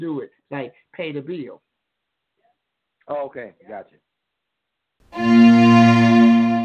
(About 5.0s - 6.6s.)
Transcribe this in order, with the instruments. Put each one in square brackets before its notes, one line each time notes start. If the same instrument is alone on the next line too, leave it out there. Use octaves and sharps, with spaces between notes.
[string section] A#2 F4